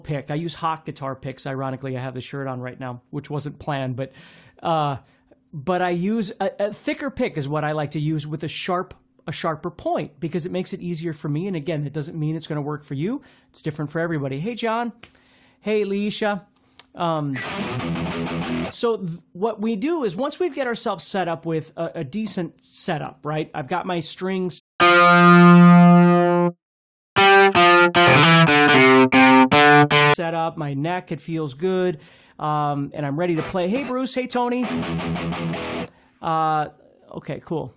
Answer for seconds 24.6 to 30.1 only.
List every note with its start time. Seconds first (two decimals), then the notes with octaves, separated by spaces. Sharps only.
24.82 F3
27.18 G3
27.56 F3
27.96 F3
28.07 C3
28.15 D3
28.23 E3
28.48 D3
28.69 D3
28.75 C3
29.14 C3
29.53 D3
29.92 D3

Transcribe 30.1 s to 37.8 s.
set up, my neck, it feels good, um, and I'm ready to play. Hey, Bruce. Hey, Tony. Uh, okay, cool.